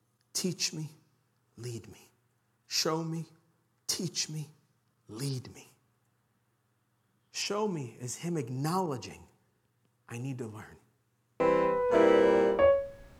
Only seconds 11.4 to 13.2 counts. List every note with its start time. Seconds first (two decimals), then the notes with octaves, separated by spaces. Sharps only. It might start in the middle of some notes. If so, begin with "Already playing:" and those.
Already playing: E3 G3 C4 B4
11.91 A#2 G3 C4 E4
12.59 C#5